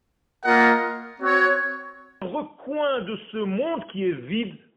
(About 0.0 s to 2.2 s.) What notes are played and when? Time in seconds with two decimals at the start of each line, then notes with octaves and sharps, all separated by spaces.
0.43 A#3 F4 A#4 D#5 F#5
1.20 C4 F#4 C#5